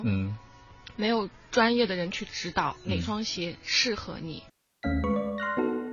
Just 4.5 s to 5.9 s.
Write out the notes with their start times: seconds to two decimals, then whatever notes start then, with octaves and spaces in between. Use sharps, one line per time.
4.83 D#2 A3 C#4 F5 B6
5.04 G#3 B4 C#6
5.16 D5
5.38 C6 F6 F#6 A#6
5.57 B3 D#4 F#4 A4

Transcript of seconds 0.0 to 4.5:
嗯没有专业的人去指导哪双鞋适合你。